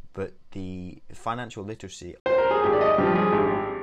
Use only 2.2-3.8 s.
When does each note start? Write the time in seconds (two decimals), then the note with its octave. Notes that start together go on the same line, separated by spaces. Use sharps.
2.26 C5
2.38 A#4
2.51 G#4
2.64 G#1 G4
2.73 D5
2.81 D#5
2.98 G2 F3 G4
3.15 G#4
3.32 G#1 G4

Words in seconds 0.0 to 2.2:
but the financial literacy